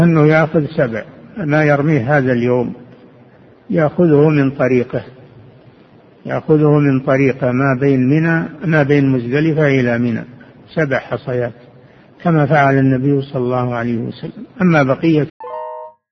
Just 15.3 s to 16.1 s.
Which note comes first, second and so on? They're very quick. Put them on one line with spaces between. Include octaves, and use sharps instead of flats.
A5 B4 C6 D#5 A#5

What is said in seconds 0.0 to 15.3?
أنه يأخذ سبع ما يرميه هذا اليوم. يأخذه من طريقه. يأخذه من طريقه ما بين منى ما بين مزدلفة إلى منى. سبع حصيات كما فعل النبي صلى الله عليه وسلم. أما بقية